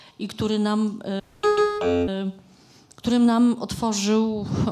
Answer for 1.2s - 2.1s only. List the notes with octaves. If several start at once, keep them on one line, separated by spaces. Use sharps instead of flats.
G#4
G#4
F2